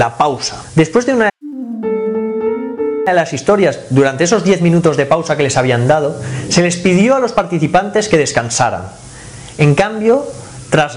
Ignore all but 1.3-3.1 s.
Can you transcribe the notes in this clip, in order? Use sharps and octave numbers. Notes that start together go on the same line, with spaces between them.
D4
C4
A#3
A3
G3 A4
A3
A4
A#3
A4
A#4
C4
D4 A4